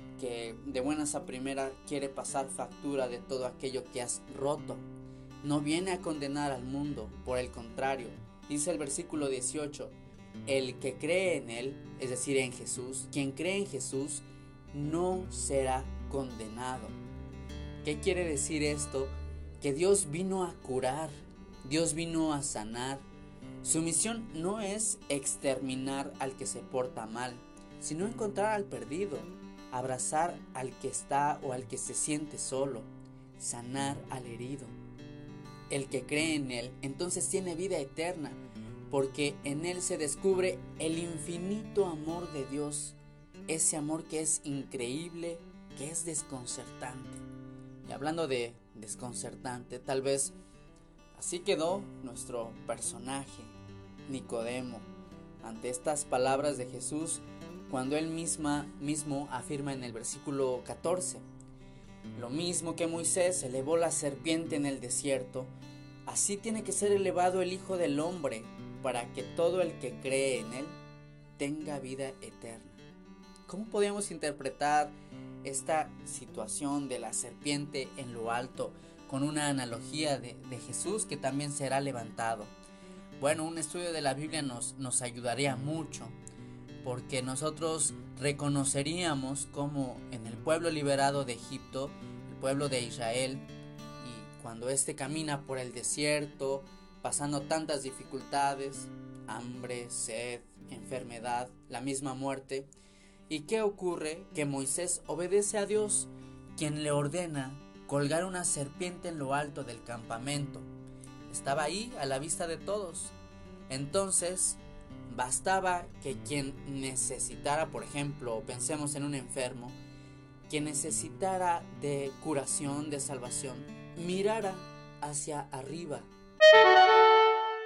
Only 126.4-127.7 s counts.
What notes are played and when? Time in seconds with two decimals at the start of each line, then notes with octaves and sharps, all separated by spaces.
126.42 D#5
126.53 A4
126.64 F#4
126.75 F#5
126.86 A4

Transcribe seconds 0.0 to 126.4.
que de buenas a primera quiere pasar factura de todo aquello que has roto. No viene a condenar al mundo, por el contrario, dice el versículo 18, el que cree en Él, es decir, en Jesús, quien cree en Jesús, no será condenado. ¿Qué quiere decir esto? Que Dios vino a curar, Dios vino a sanar. Su misión no es exterminar al que se porta mal, sino encontrar al perdido, abrazar al que está o al que se siente solo, sanar al herido. El que cree en Él entonces tiene vida eterna, porque en Él se descubre el infinito amor de Dios, ese amor que es increíble, que es desconcertante. Y hablando de desconcertante, tal vez así quedó nuestro personaje, Nicodemo, ante estas palabras de Jesús cuando él misma, mismo afirma en el versículo 14, lo mismo que Moisés elevó la serpiente en el desierto, así tiene que ser elevado el Hijo del Hombre, para que todo el que cree en Él tenga vida eterna. ¿Cómo podemos interpretar esta situación de la serpiente en lo alto con una analogía de, Jesús que también será levantado? Bueno, un estudio de la Biblia nos, ayudaría mucho porque nosotros reconoceríamos como en el pueblo liberado de Egipto, el pueblo de Israel, y cuando éste camina por el desierto, pasando tantas dificultades, hambre, sed, enfermedad, la misma muerte, ¿y qué ocurre? Que Moisés obedece a Dios, quien le ordena colgar una serpiente en lo alto del campamento. Estaba ahí a la vista de todos. Entonces Bastaba que quien necesitara, por ejemplo, pensemos en un enfermo, quien necesitara de curación, de salvación, mirara hacia arriba,